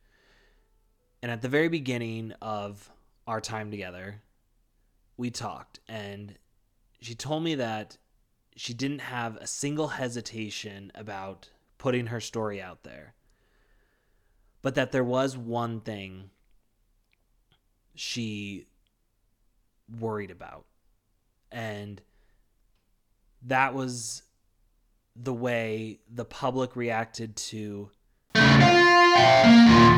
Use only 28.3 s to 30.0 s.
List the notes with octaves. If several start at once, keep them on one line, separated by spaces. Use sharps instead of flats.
C#3 A3
F4
E5 G5
A#3
D#2 A#2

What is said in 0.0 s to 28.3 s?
And at the very beginning of our time together, we talked, and she told me that she didn't have a single hesitation about putting her story out there, but that there was one thing she worried about. And that was the way the public reacted to